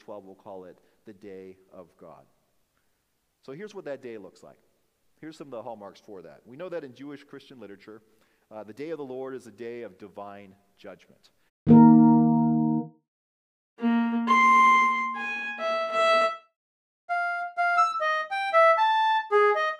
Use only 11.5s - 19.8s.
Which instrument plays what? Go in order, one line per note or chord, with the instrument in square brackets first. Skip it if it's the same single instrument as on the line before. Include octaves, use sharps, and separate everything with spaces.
[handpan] D#3 A#3 A#4
[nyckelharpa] A#3
C6
G#5
E5
E5
[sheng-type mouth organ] F5
F5
E6
D#5
G5
E5
A5
G#4
D#5